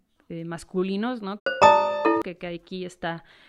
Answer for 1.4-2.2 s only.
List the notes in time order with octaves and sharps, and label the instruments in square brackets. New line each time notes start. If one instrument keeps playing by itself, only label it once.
[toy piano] C5
[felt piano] D5 A5 [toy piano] A#5 D#6
[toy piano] E4 A4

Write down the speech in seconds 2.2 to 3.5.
Que, aquí está,